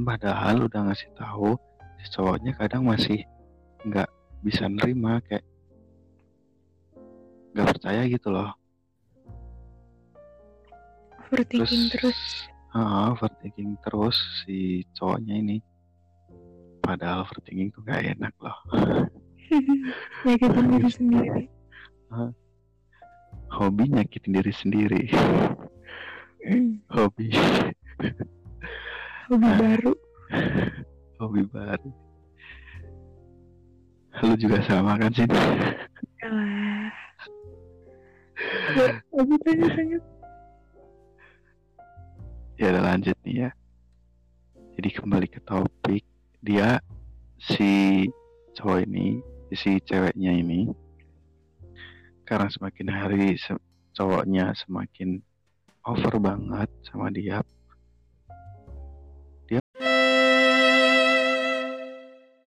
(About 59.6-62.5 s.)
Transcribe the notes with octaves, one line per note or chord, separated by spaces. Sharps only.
C4 E5